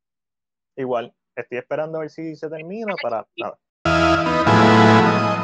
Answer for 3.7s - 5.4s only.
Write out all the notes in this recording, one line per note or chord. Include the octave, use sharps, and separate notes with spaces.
E2 E4 D#5 F5
B3 D#4
A2 F3 F#3 G#3 B3 E4
D#5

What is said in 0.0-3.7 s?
Igual, estoy esperando a ver si se termina para...